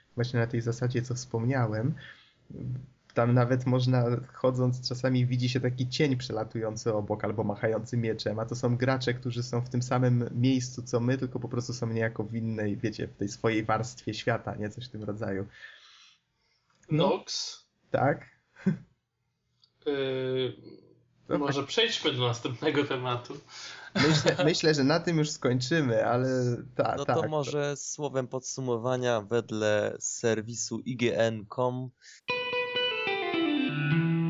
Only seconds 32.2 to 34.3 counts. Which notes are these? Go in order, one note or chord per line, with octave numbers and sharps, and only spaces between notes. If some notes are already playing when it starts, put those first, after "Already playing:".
B4
B4
B4
A4
G4
F4
E4
D4
C4
D3
E3